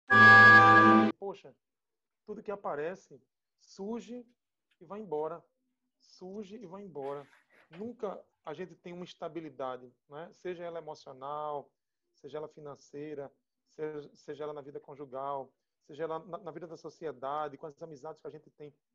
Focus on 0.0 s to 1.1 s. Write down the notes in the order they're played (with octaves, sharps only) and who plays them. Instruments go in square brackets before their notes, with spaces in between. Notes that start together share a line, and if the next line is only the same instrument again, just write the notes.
[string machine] A2 G#3 E4 [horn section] C4 G4 B4 [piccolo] G#6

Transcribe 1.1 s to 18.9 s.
poxa, tudo que aparece surge e vai embora surge e vai embora. Nunca a gente tem uma estabilidade, né? seja ela emocional, seja ela financeira, seja, seja ela na vida conjugal, seja ela na, na vida da sociedade, com as amizades que a gente tem.